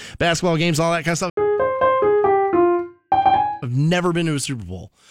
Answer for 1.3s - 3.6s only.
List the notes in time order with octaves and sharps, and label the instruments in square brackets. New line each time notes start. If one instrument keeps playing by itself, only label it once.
[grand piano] G#4
C5
C5
G#4
G4
F4
G5
G5
G#5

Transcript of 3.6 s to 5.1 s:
I've never been to a Super Bowl.